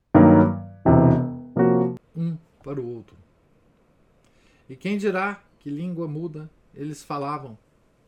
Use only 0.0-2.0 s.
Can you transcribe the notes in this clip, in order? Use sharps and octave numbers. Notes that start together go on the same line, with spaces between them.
G2 D#3 F#3 A#3 C#4
E1 E2 C3 E3
C3 F3 A#3 C#4 F#4